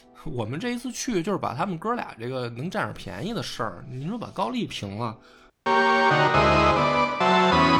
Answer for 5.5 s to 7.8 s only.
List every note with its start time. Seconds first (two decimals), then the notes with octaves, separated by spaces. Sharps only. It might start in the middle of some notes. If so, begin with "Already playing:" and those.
5.66 A#3 G4 C#5
6.11 D3 D#4 F#4 A#4
6.34 D2 G#3 E4 C5 D#5
6.76 B3 D5
7.20 F#3 C5 E5 A5
7.52 E2 B3 C#4 B5 D#6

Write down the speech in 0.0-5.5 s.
我们这一次去就是把他们哥俩这个能占点便宜的事儿，您说把高丽平了，